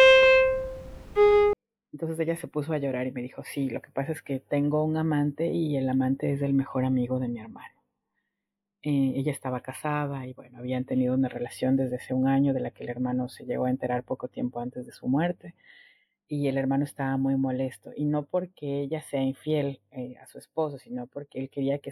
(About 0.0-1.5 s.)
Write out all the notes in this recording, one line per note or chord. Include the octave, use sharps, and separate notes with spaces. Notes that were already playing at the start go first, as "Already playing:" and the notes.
Already playing: C5
G#4